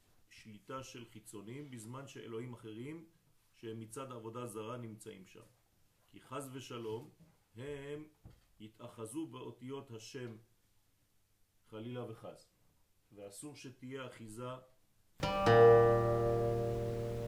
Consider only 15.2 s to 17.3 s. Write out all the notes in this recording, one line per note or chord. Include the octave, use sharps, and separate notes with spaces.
G3
A#2